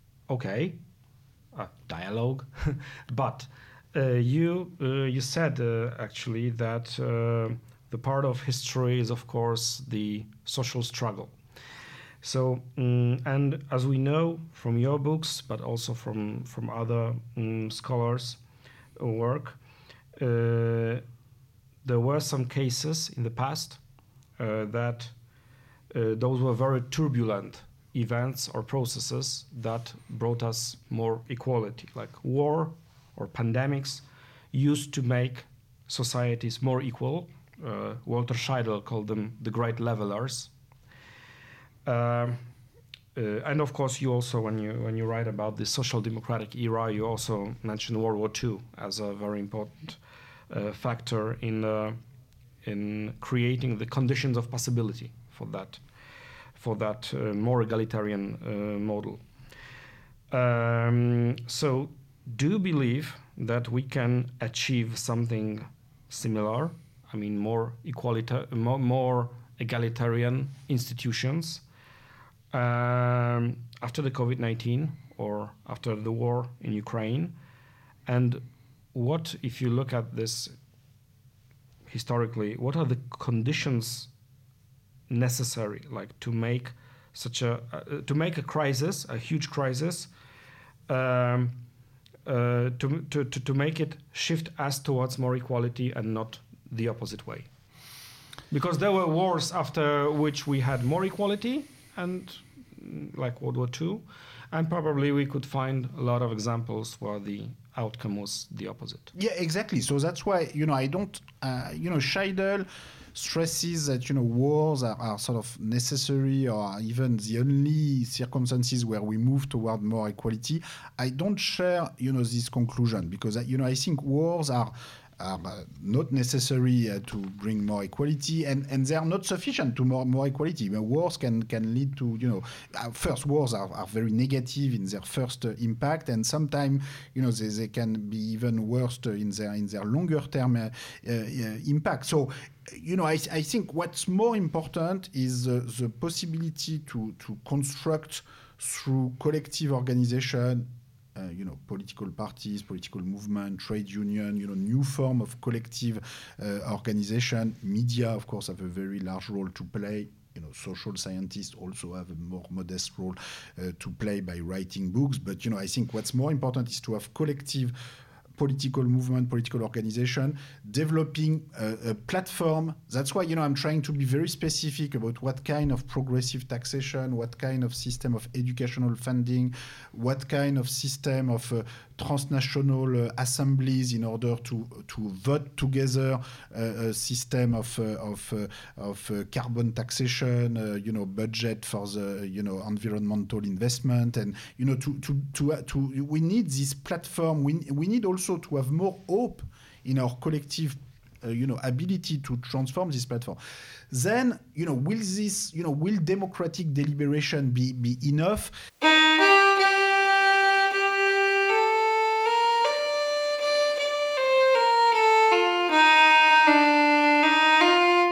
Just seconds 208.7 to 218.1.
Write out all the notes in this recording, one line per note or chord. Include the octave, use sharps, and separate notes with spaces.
D#4
G4
G4
G4
A4
A#4
D5
D5
D5
C5
A#4
A4
F4
D#4
D4
D#4
F4